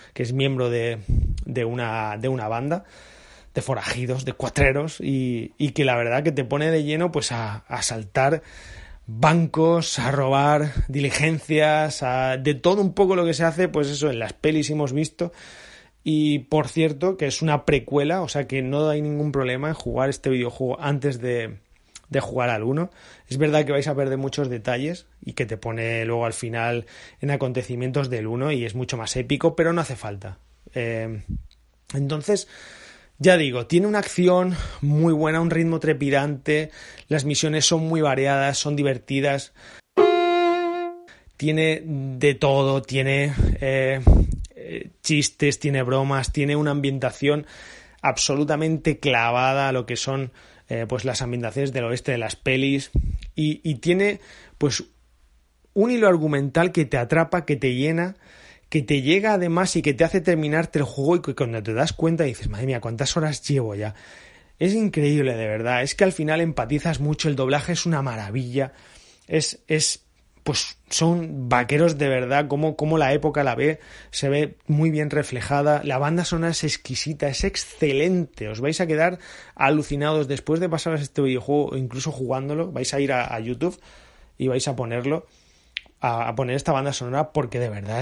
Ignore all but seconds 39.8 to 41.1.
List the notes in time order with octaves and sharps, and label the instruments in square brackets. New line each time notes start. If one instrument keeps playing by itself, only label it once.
[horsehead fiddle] F4 [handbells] F#4 G#4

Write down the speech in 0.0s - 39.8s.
que es miembro de, de, una, de una banda de forajidos, de cuatreros, y, y, que la verdad que te pone de lleno pues a, a asaltar bancos, a robar diligencias, a, de todo un poco lo que se hace, pues eso en las pelis hemos visto. Y por cierto, que es una precuela, o sea que no hay ningún problema en jugar este videojuego antes de, de jugar al 1. Es verdad que vais a perder muchos detalles y que te pone luego al final en acontecimientos del 1 y es mucho más épico, pero no hace falta. Eh, entonces, ya digo, tiene una acción muy buena, un ritmo trepidante, las misiones son muy variadas, son divertidas,